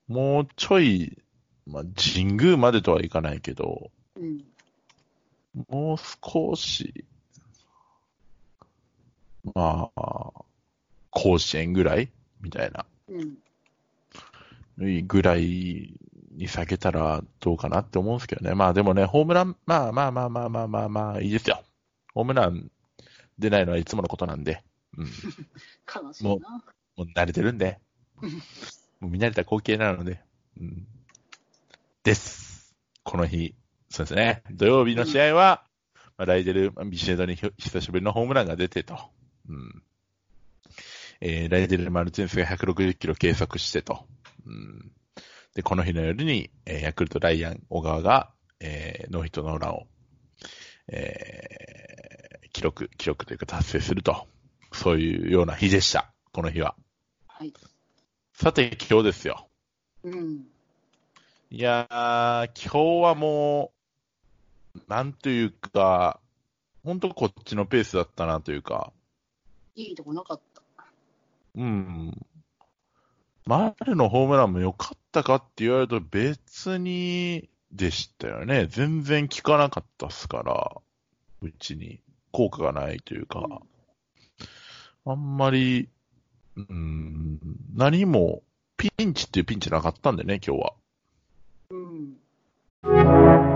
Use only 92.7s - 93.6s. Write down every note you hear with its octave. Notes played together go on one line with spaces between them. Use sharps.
E2 C#3 E3 F#4 G#4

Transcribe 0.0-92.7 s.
もうちょい、まあ、神宮までとはいかないけど、うん。もう少し、まあ、甲子園ぐらい？みたいな。うん。ぐらいに下げたらどうかなって思うんですけどね。まあでもね、ホームラン、まあまあまあまあまあまあまあいいですよ。ホームラン出ないのはいつものことなんで。うん。悲しいな。もう慣れてるんで。もう見慣れた光景なので。うん。です。この日。そうですね。土曜日の試合は、まあ、ライデル、ビシエドにひ久しぶりのホームランが出てと。うん。えー、ライデル・マルティネスが160キロ計測してと。うん。で、この日の夜に、えーヤクルト・ライアン・小川が、えー、ノーヒットノーランを、えー、記録、記録というか達成すると。そういうような日でした。この日は。はい。さて、今日ですよ。うん。いやー、今日はもう、なんというか、ほんとこっちのペースだったなというか、いいとこなかった。うん。丸のホームランも良かったかって言われると別にでしたよね。全然効かなかったっすから、うちに効果がないというか、あんまり、うん、何もピンチっていうピンチなかったんでね、今日は。うん。